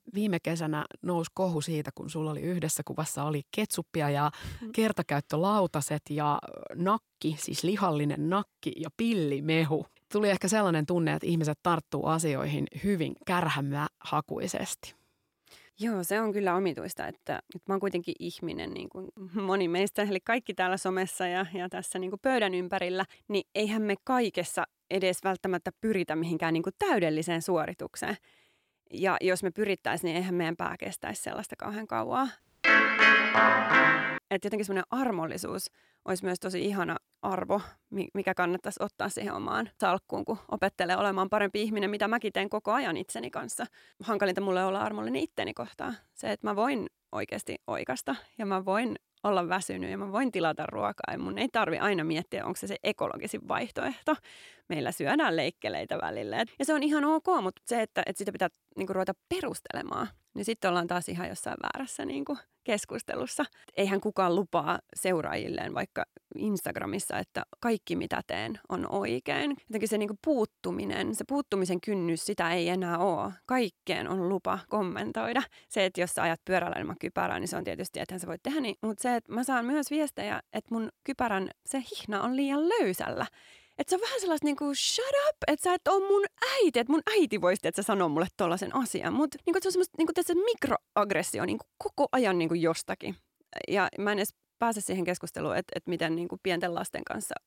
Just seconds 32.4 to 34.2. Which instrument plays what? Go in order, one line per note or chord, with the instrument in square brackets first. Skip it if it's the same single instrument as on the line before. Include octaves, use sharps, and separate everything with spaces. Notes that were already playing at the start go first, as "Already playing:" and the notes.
[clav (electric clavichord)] A3 C#4 E4 C5
A3 C#4 G#4 D#5
A2 G#3 C4
D#3 G#3 C4 E4